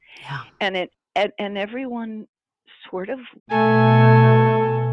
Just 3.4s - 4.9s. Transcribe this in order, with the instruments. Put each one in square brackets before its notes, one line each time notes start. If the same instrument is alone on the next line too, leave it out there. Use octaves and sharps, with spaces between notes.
[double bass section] B2 [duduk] A3 [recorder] A4 [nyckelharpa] G#5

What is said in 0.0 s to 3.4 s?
Yeah. And it and, and everyone sort of